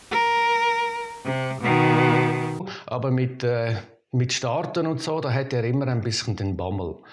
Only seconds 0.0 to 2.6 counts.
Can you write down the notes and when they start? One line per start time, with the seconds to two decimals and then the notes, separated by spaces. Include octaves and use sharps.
0.11 A#4
1.24 C3
1.61 B2 D#3